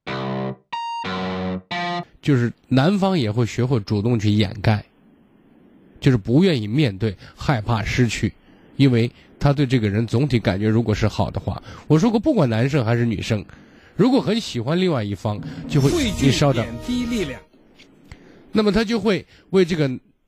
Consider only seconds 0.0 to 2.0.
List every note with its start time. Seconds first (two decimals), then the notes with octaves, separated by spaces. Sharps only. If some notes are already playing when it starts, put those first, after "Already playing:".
0.07 C2
0.73 A#5
1.05 F#2
1.71 F3